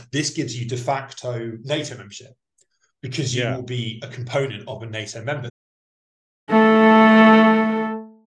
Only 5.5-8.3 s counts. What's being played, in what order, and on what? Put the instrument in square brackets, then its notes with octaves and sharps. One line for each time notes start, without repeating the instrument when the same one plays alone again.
[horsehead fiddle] A3 A4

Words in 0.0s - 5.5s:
This gives you de facto NATO membership because you yeah. will be a component of a NATO member.